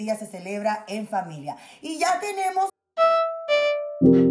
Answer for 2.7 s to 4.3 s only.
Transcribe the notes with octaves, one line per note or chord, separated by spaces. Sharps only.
E5
D5
C3 F3 C4 G4 A#4